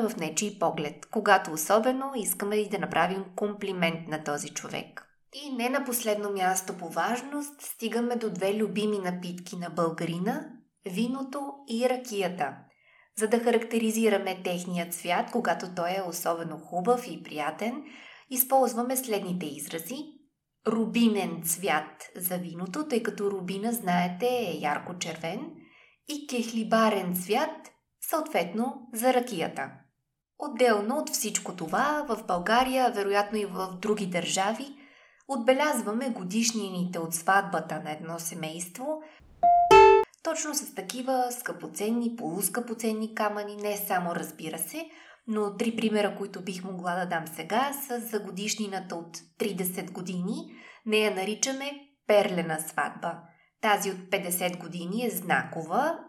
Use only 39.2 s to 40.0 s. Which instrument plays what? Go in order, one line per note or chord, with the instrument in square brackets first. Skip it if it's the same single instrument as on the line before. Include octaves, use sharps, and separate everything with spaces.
[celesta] F5
[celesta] G4 E7 [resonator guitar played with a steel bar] A4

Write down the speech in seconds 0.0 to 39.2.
в нечий поглед, когато особено искаме и да направим комплимент на този човек. И не на последно място по важност, стигаме до две любими напитки на българина– виното и ракията. За да характеризираме техния цвят, когато той е особено хубав и приятен, използваме следните изрази. Рубинен цвят за виното, тъй като рубина, знаете, е ярко червен, и кехлибарен цвят, съответно за ракията. Отделно от всичко това, в България, вероятно и в други държави, отбелязваме годишнините от сватбата на едно семейство,